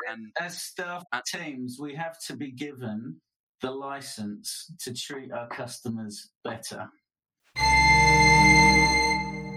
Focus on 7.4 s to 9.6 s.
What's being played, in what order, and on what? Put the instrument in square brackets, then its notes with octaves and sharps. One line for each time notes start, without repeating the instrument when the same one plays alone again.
[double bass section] C2 D#3 G3 [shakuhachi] A5 [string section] C7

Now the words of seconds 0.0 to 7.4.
And as staff and, teams, we have to be given the license to treat our customers better